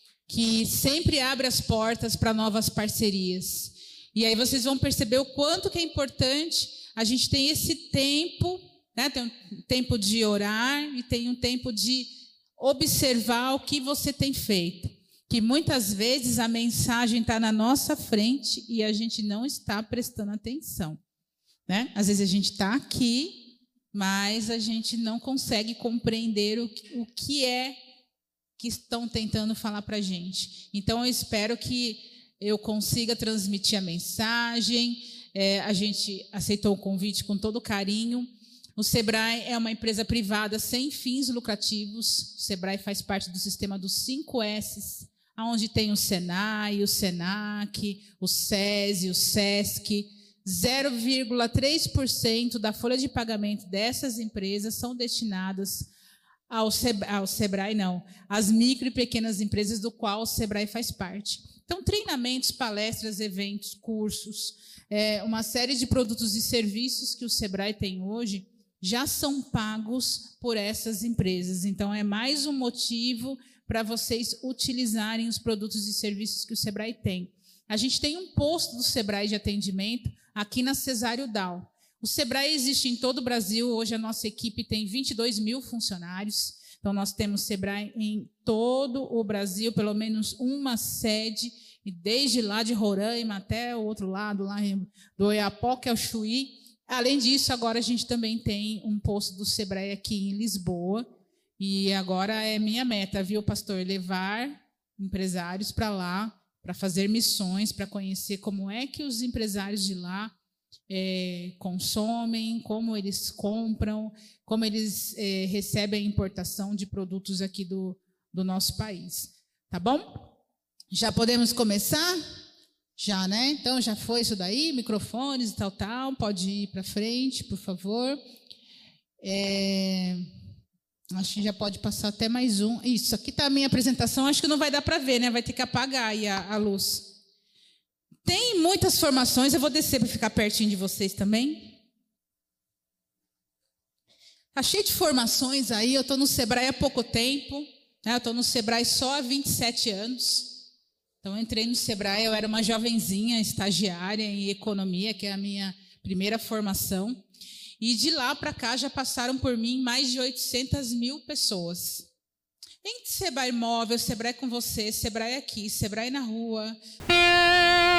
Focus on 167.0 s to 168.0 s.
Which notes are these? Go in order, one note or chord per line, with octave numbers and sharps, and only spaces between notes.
F4